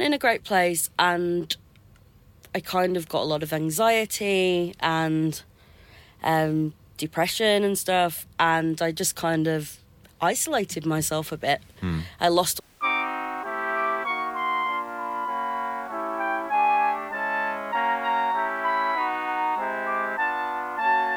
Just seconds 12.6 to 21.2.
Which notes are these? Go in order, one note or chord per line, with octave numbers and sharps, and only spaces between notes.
C4 D#4 F#4 D6
A3 C4 E4 G4
D6
A#3 D#4 F#4 C#6
C6
A#3 D4 F4
B5
A#3 C#4 F#4
A3 C#4 E4 G4
G5
A3 D4 G4 G#5
G#3 C#4 E4 A5
A#3 C#4 F#4 A#5
A#5
A3 C#4 E4 G4
B5
B3 D#4 F#4
A#5
G#3 C4 E4 G4
D6
B3 D4 F4 A5
A#3 C#4 F#4 A5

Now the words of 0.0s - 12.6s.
in a great place and I kind of got a lot of anxiety and um, depression and stuff, and I just kind of isolated myself a bit. I lost